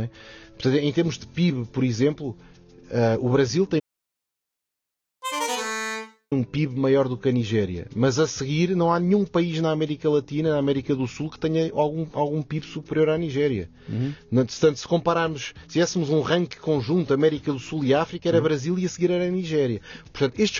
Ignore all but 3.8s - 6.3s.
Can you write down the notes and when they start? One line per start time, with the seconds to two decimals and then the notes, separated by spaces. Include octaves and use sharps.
5.24 C5
5.32 D4
5.40 A#4
5.48 B3
5.56 A3